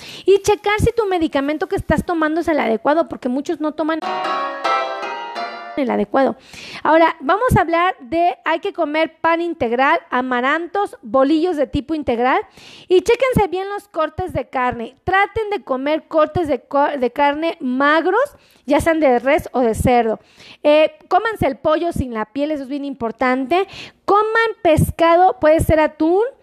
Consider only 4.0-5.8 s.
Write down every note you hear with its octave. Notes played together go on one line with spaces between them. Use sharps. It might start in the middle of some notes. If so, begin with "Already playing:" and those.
D#3 G3 A3 F#4
C#4 E4 C#5 D#5 G5
G4 C5 D5 E5 G5
G#4 A#4
B4 D5 F5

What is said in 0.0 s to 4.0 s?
y checar si tu medicamento que estás tomando es el adecuado, porque muchos no toman